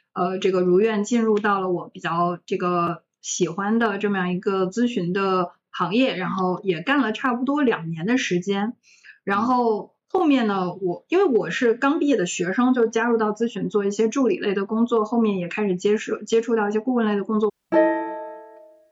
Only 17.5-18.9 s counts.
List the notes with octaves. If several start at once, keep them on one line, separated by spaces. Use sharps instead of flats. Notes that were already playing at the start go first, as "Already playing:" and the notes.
E4 A4 D#5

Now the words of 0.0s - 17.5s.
呃这个如愿进入到了我比较这个喜欢的这么样一个咨询的行业，然后也干了差不多两年的时间，然后。后面呢，我因为我是刚毕业的学生，就加入到咨询做一些助理类的工作，后面也开始接触接触到一些顾问类的工作。